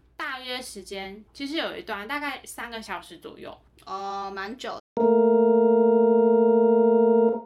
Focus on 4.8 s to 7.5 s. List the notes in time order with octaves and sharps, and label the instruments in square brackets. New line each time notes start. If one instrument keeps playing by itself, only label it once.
[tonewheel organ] A3 A#3 A#4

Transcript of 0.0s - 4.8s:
大约时间其实有一段大概三个小时左右。哦，蛮久的。